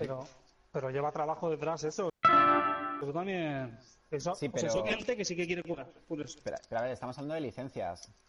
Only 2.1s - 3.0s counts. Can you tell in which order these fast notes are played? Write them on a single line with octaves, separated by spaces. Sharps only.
E5 F4 D4 G4